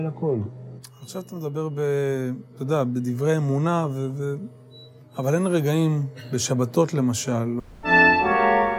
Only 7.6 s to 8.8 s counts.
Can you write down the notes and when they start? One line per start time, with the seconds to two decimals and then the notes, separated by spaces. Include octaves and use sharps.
7.85 F2 D4 A4 E5 A5
8.21 G#3 A#3 F#4 G4 A#4 C#5